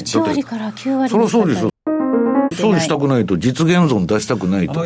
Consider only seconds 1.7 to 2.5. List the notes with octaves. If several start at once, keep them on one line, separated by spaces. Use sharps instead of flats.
D#4
C4
A#3
C4
C#4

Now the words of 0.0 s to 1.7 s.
8割から9割そりゃそうですよ。